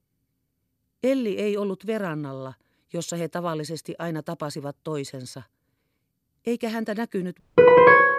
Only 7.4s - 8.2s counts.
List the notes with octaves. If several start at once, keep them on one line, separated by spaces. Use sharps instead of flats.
B4
B5
C5
C#5